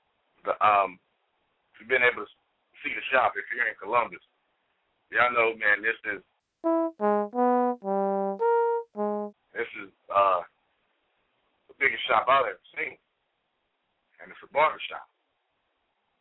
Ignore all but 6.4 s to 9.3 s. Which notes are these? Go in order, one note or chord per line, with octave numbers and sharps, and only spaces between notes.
E4
G#3
B3
G3
A#4
G#3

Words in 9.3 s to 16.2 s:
this is uh the biggest shop I've ever seen, and it's a barber shop.